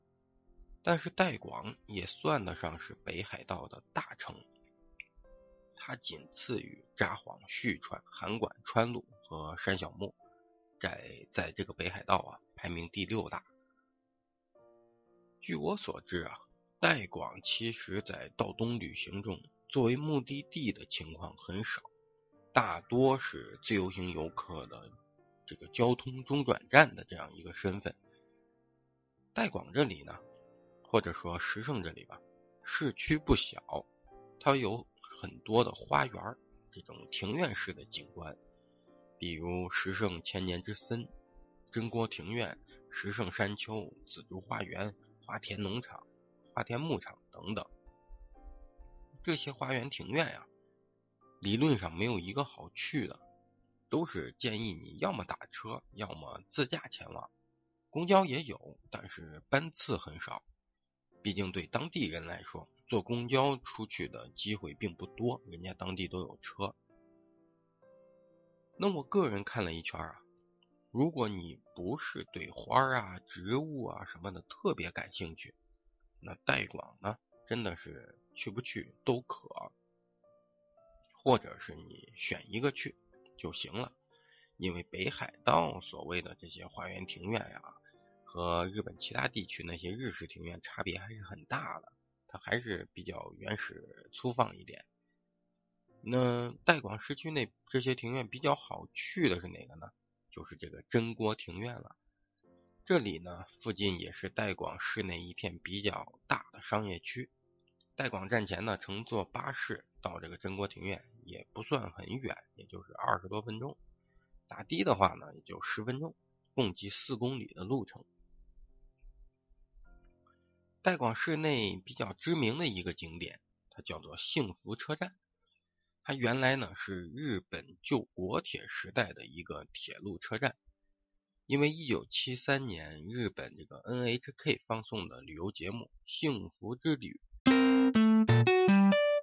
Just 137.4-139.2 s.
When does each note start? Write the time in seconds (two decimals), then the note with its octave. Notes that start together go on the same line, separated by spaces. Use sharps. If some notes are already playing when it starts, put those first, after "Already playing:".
137.47 C4 A#4
137.95 A3
138.29 A#2 A4
138.47 F#4
138.68 G3
138.92 D5